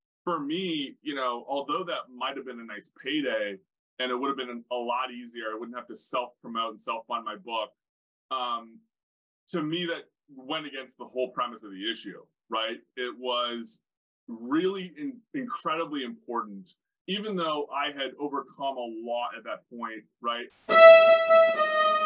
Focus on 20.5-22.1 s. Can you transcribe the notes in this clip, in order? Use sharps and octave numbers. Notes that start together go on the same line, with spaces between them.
E5
E5
D#5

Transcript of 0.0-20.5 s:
for me, you know, although that might have been a nice payday and it would have been a lot easier, I wouldn't have to self promote and self fund my book. Um, to me, that went against the whole premise of the issue, right? It was really in, incredibly important, even though I had overcome a lot at that point, right?